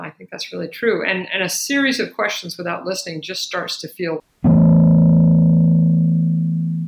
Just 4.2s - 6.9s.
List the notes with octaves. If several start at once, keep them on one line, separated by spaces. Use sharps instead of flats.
E3 A3 B3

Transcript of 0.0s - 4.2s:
I think that's really true. And and a series of questions without listening just starts to feel